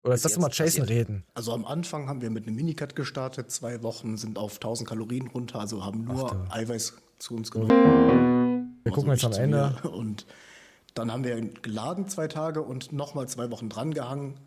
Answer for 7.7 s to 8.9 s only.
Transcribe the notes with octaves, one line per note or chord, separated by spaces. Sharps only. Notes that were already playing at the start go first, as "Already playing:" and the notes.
Already playing: A#3 C4
E2
B2 B3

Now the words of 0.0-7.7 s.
Oder lass doch mal Jason reden. Also am Anfang haben wir mit einem Minicut gestartet, zwei Wochen sind auf 1000 Kalorien runter, also haben nur Eiweiß zu uns genommen.